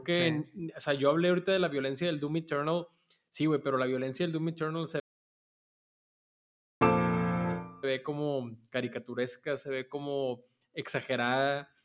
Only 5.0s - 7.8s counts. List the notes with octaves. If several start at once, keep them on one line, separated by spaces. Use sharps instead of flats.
F1 A#2 F3 A4 D6 E7